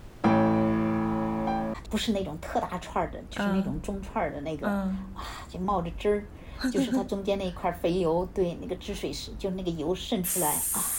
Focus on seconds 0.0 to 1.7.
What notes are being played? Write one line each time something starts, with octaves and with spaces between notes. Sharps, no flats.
A1 A2 E3 G5
G5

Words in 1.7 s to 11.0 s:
不是那种特大串儿的，就是那种中串儿的那个、嗯。啊，就冒着汁儿。就是它中间那一块肥油，对，那个汁水是，就是那个油渗出来啊，